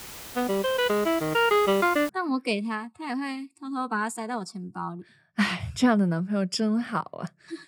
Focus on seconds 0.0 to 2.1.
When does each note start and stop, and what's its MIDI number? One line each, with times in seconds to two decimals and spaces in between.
0.36 0.44 59
0.48 0.63 55
0.64 0.77 72
0.78 0.89 71
0.89 1.04 56
1.05 1.19 64
1.20 1.33 51
1.35 1.49 70
1.51 1.63 68
1.67 1.77 55
1.82 1.90 65
1.95 2.05 62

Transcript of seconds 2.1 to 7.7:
但我给他，他也会偷偷把它塞到我钱包里。哎，这样的男朋友真好啊！